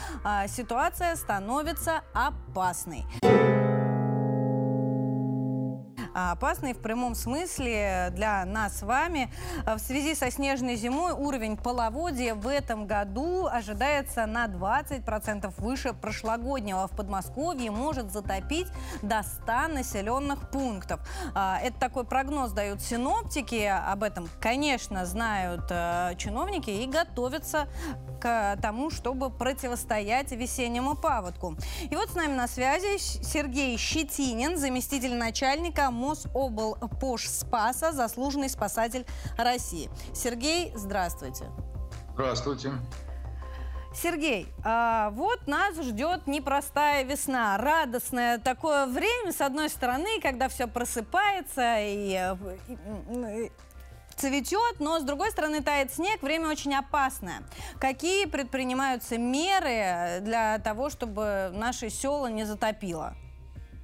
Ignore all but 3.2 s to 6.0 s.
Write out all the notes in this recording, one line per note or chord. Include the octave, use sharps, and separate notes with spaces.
C3 G#3 A4 B4 F#5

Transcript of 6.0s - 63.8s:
А, Опасной в прямом смысле для нас с вами. А В связи со снежной зимой уровень половодья в этом году ожидается на 20% выше прошлогоднего. В Подмосковье может затопить до 100 населенных пунктов. Это такой прогноз дают синоптики. Об этом, конечно, знают э, чиновники и готовятся к тому, чтобы противостоять весеннему паводку. И вот с нами на связи Сергей Щетинин, заместитель начальника Мособлпош Спаса, заслуженный спасатель России. Сергей, здравствуйте. Здравствуйте. Сергей, а, вот нас ждет непростая весна, радостное такое время, с одной стороны, когда все просыпается и, э, и, и цветет, но с другой стороны тает снег, время очень опасное. Какие предпринимаются меры для того, чтобы наши села не затопило?